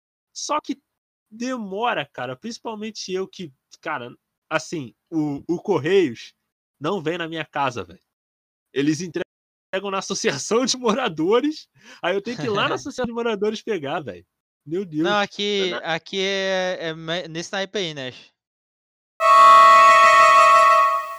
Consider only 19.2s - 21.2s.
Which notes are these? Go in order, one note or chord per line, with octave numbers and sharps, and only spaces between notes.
D#5 E5 C#6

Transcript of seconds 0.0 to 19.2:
Só que demora, cara, principalmente eu que, cara, assim, o, o Correios não vem na minha casa, velho. Eles entregam na associação de moradores. Aí eu tenho que ir lá na associação de moradores pegar, velho. Meu Deus. Não, aqui, aqui é, é nesse naipe aí, né?